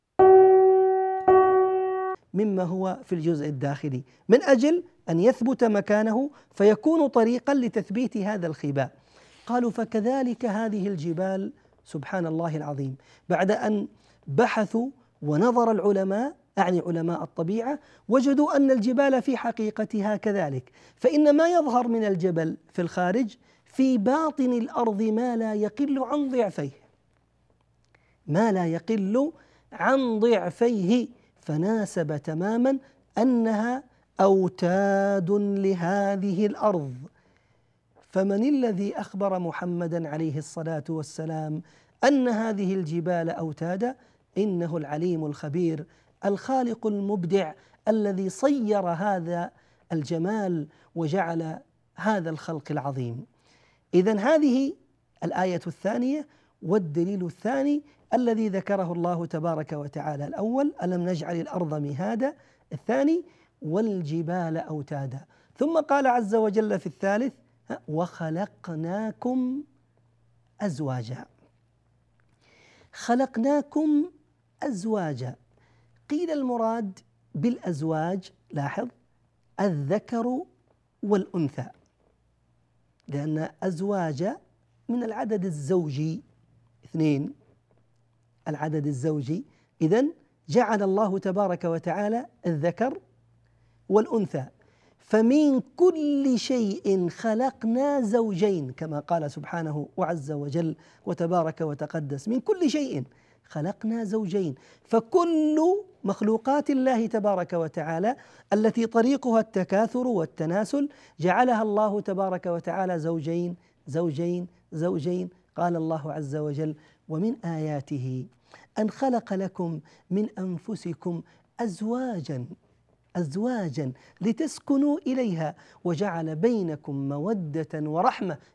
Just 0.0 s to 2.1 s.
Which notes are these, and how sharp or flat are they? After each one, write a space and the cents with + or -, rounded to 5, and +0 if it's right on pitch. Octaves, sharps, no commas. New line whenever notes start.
F#4 +40
F#4 +30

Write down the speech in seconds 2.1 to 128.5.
مما هو في الجزء الداخلي من أجل أن يثبت مكانه فيكون طريقا لتثبيت هذا الخباء. قالوا فكذلك هذه الجبال سبحان الله العظيم بعد أن بحثوا ونظر العلماء أعني علماء الطبيعة وجدوا أن الجبال في حقيقتها كذلك. فإن ما يظهر من الجبل في الخارج في باطن الأرض ما لا يقل عن ضعفيه. ما لا يقل عن ضعفيه فناسب تماما أنها أوتاد لهذه الأرض. فمن الذي أخبر محمدا عليه الصلاة والسلام أن هذه الجبال اوتادا إنه العليم الخبير الخالق المبدع الذي صير هذا الجمال وجعل هذا الخلق العظيم. اذا هذه الآية الثانية والدليل الثاني الذي ذكره الله تبارك وتعالى الأول ألم نجعل الأرض مهادا؟ الثاني والجبال أوتادا. ثم قال عز وجل في الثالث وخلقناكم أزواجا. خلقناكم أزواجا. قيل المراد بالأزواج لاحظ الذكر والأنثى. لأن أزواج من العدد الزوجي اثنين. العدد الزوجي. إذا جعل الله تبارك وتعالى الذكر والأنثى. فمن كل شيء خلقنا زوجين كما قال سبحانه وعز وجل وتبارك وتقدس. من كل شيء خلقنا زوجين. فكل مخلوقات الله تبارك وتعالى التي طريقها التكاثر والتناسل جعلها الله تبارك وتعالى زوجين زوجين زوجين. قال الله عز وجل ومن آياته أن خلق لكم من أنفسكم ازواجا ازواجا لتسكنوا إليها وجعل بينكم مودة ورحمة.